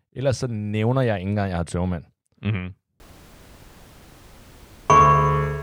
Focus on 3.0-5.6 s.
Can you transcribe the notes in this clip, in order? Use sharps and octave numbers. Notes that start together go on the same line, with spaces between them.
D2 G#4 B5 C#6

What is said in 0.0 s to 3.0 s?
ellers så nævner jeg ikke engang, at jeg har tømmermand. Mm-hmm.